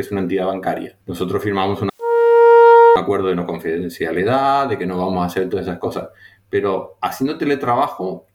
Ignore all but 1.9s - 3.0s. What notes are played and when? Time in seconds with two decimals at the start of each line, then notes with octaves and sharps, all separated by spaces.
2.02 A#4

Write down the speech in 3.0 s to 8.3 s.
acuerdo de no confidencialidad, de que no vamos a hacer todas esas cosas. pero haciendo teletrabajo,